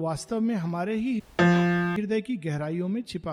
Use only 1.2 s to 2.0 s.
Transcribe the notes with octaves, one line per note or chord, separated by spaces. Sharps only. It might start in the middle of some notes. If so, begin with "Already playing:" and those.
F3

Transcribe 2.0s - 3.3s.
हृदय की गहराइयों में छिपा